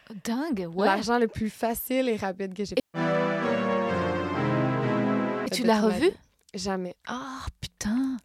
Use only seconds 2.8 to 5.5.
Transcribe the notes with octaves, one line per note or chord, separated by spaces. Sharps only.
E3 G3 B3 E4 D5
A#2 G3 A#3 C#5
F#2 D3 F3 C5
C3 D#3 G#3 C4 E4
B2 G#3 C4 E4